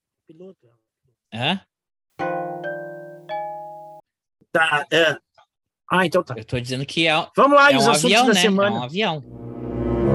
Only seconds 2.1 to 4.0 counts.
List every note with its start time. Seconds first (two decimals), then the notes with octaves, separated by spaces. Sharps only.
2.19 D#3 F3 B4 G5
2.64 D5 G6
3.29 D#5 G#5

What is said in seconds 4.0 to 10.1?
Tá, é. Ah, então tá. Eu tô dizendo que é, Vamos lá, é os um assuntos avião, da né? semana. É um avião.